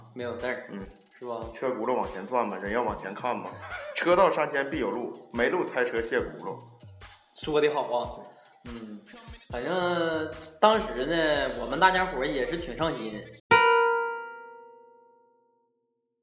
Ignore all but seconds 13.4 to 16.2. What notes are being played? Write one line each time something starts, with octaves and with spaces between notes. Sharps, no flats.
A#4 B4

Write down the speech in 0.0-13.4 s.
没有事儿，嗯，是吧？车轱辘往前转嘛，人要往前看嘛。车到山前必有路，没路拆车卸轱辘。说的好啊，嗯，反正当时呢，我们大家伙也是挺上心，